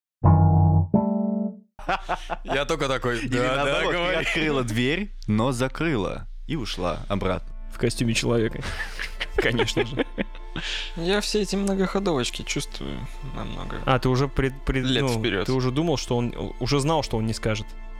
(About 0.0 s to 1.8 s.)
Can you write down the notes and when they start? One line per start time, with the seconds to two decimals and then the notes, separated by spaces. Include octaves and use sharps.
0.23 G1 F#2 D#3 E3
0.94 G3 A3